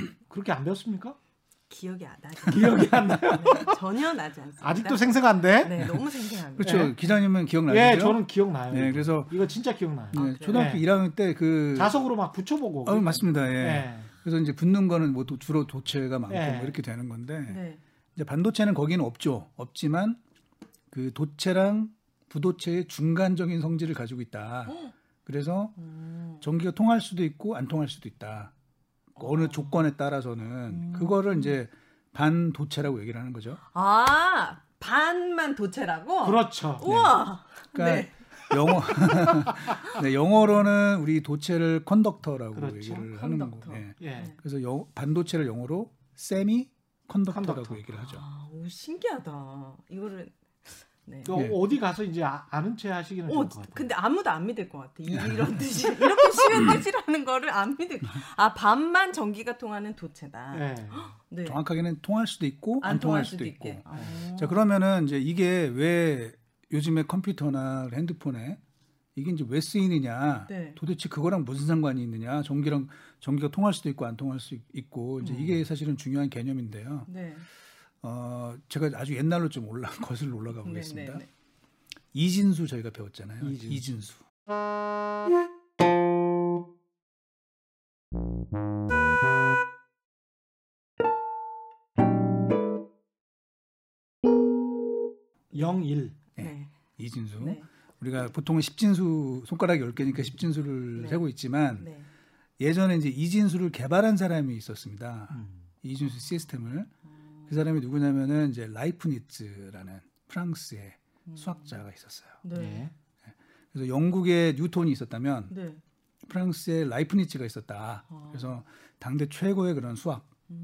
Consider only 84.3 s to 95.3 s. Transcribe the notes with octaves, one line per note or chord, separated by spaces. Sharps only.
G#3
F4
F3
A#1
G#2
D#2 B4
C3
A#4 A5
A#2 F#3 G3 C#4 D#4 G5
G#3 E4 A4 B4 D5
B3 G#4 A#4